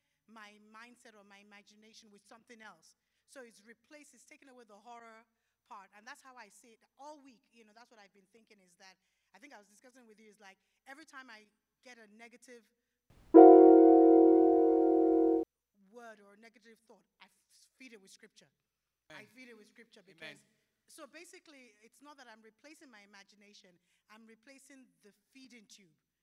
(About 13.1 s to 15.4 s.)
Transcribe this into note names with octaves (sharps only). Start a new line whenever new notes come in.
E4 F#4 A#4 C5 F5 F#5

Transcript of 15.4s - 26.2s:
word or a negative thought, I feed it with scripture. Amen. I feed it with scripture because Amen. So basically, it's not that I'm replacing my imagination, I'm replacing the feeding tube